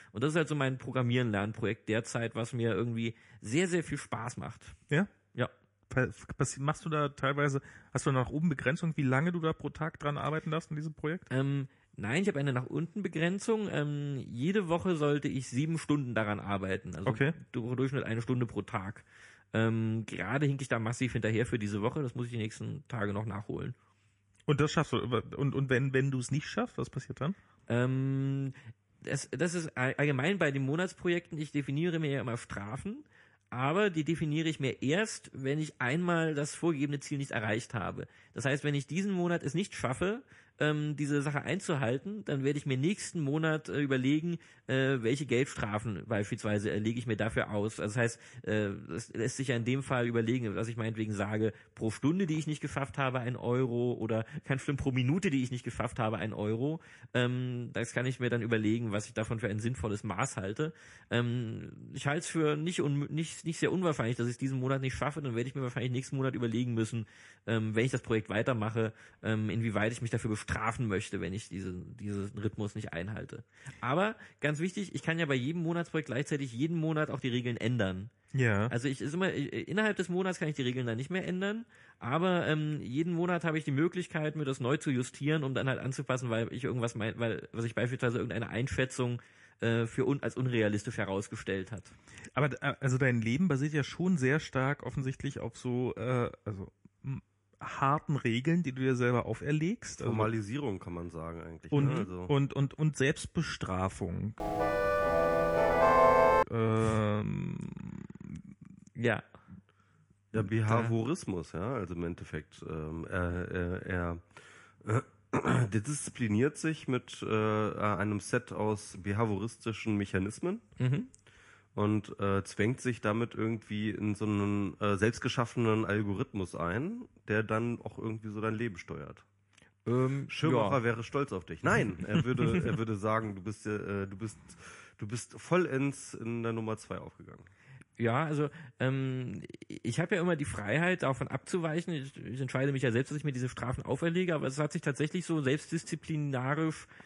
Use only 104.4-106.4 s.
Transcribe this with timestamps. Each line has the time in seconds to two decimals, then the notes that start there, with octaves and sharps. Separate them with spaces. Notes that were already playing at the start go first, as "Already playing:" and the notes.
Already playing: G#2 E3
104.59 B4 D5
105.00 E2 C3 E3
105.56 A4
105.69 B4
105.81 A4 C5